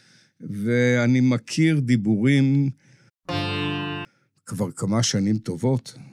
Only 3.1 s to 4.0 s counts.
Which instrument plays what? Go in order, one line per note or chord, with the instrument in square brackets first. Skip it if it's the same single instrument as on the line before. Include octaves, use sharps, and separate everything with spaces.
[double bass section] G2 D3 [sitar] F3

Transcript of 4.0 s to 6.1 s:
כבר כמה שנים טובות